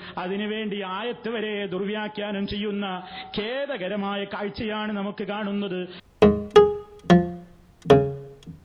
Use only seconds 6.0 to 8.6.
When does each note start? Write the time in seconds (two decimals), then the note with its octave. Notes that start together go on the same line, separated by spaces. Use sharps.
6.22 G#2
6.56 G#4
7.10 F3
7.90 C#3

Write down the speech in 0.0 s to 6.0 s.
അതിനുവേണ്ടി ആയത്ത് വരെ ദുർവ്യാഖ്യാനം ചെയ്യുന്ന ഖേദകരമായ കാഴ്ചയാണ് നമുക്ക് കാണുന്നത്.